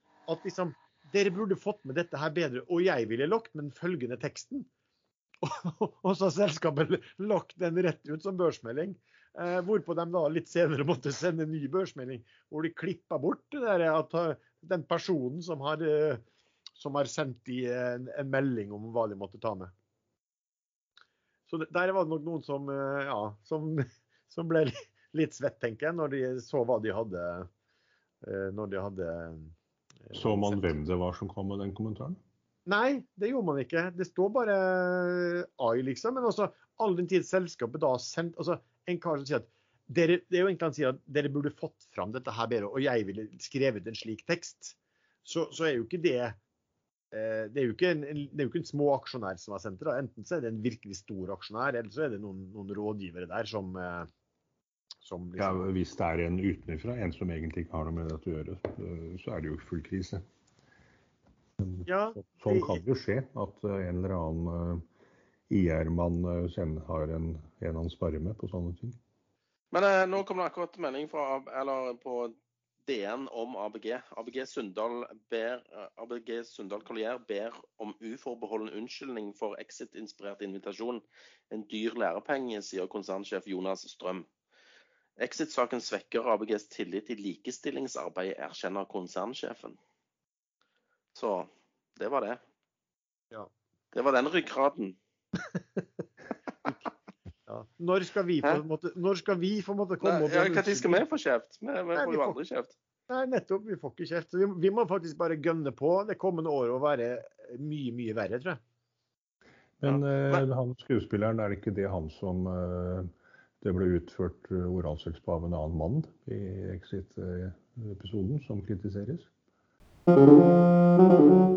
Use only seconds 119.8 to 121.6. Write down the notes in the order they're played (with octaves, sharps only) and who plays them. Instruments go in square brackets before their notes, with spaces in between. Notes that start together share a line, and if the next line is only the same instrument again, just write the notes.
[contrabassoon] F3
C#3
D3
F3
F#3
F3
D3
F#3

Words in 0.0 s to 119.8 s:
at liksom dere burde fått med dette her bedre, og jeg ville lagt med den følgende teksten. Og så har selskapet lagt den rett ut som børsmelding. Eh, hvorpå de da litt senere måtte sende en ny børsmelding hvor de klippa bort det der at eh, den personen som har, eh, som har sendt de en, en melding om hva de måtte ta med. Så der var det nok noen som, eh, ja, som, som ble litt svett, tenker jeg, når de så hva de hadde. Når de hadde Så man hvem det var som kom med den kommentaren? Nei, det gjorde man ikke. Det står bare AI, liksom. Men også all den tid selskapet da har sendt altså En kar som sier at dere, det er jo egentlig han sier at dere burde fått fram dette her bedre, og jeg ville skrevet en slik tekst. Så, så er jo ikke det eh, det er jo ikke en, en, det er en små aksjonær som har sendt det. Enten så er det en virkelig stor aksjonær, eller så er det noen, noen rådgivere der som, eh, liksom... Ja, Hvis det er en utenfra, en som egentlig ikke har noe med dette å gjøre, eh, så er det jo full krise. ja, Sånn kan det jo skje, at eh, en eller annen eh, IR-mann har en, en han sparer med på sånne ting. Men eh, nå kom det akkurat melding fra, eller på DN om ABG. ABG Sundal, ber, ABG Sundal Collier ber om uforbeholden unnskyldning for exit-inspirert invitasjon. En dyr lærepenge, sier konsernsjef Jonas Strøm. Exit-saken svekker ABGs tillit i likestillingsarbeidet, erkjenner konsernsjefen. Så det var det. Ja. Det var den ryggraden. ja. Når skal vi på en måte, når skal vi på en måte komme opp... og Når skal vi få kjeft? Vi, vi Nei, får vi jo aldri kjeft. Nei, nettopp. Vi får ikke kjeft. Vi, vi må faktisk bare gønne på det kommende året og være mye, mye verre, tror jeg. Men Ja. uh, han skuespilleren, er det ikke det han som eh, det ble utført eh, oralsex på av en annen mann i Exit-episoden, som kritiseres?